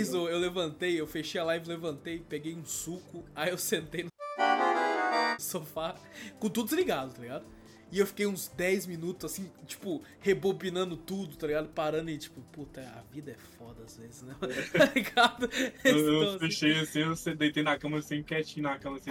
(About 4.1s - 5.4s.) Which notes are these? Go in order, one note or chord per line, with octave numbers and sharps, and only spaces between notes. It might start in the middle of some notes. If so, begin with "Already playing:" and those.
D5
A#3 D4 F#4 G4 G5 B5
C4 F4 G4 G#4
E4 G#4 B4 F5
D#4 F#4
A#3 D#4 B4 A#5 D6